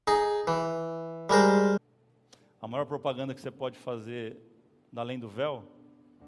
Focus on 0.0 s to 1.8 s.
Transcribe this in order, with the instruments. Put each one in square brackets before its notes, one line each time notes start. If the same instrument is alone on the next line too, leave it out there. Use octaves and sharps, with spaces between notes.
[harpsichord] D#4 G#4
E3
G3 G#3 A#4 C5